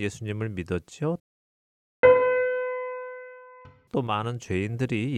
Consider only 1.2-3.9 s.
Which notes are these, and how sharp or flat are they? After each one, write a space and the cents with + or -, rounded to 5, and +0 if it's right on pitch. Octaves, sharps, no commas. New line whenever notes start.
B4 +35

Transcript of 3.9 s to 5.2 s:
또 많은 죄인들이